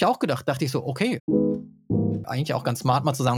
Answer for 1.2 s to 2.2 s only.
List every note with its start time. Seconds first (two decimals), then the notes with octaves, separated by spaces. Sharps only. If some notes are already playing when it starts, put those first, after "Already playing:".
1.28 D#3 G#3 B3
1.90 G#2 E3 G3 A#3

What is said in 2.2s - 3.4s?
eigentlich auch ganz smart mal zu sagen,